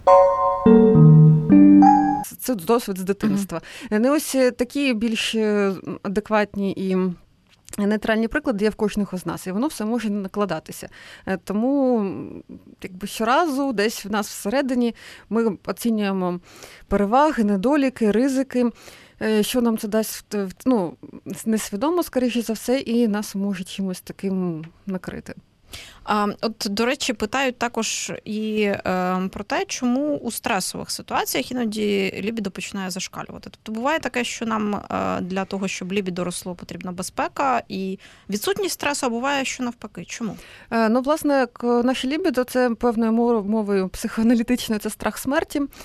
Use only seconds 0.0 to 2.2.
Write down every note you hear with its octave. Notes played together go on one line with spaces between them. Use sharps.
C#5 F#5 A#5 C6
G3 A#3 A4
D#3
G3 D4
G5 G#5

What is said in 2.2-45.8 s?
Це досвід з дитинства. Mm-hmm. Не ось е, такі більш адекватні і. Нейтральні приклади є в кожного з нас, і воно все може накладатися. Тому якби щоразу, десь в нас всередині ми оцінюємо переваги, недоліки, ризики. Е, що нам це дасть ну, несвідомо, скоріше за все, і нас може чимось таким накрити. А, От, до речі, питають також і е, про те, чому у стресових ситуаціях іноді лібідо починає зашкалювати. Тобто буває таке, що нам е, для того, щоб лібідо росло, потрібна безпека і відсутність стресу, а буває, що навпаки. Чому? Е, ну, власне, наше лібідо це певною мовою психоаналітичною, це страх смерті.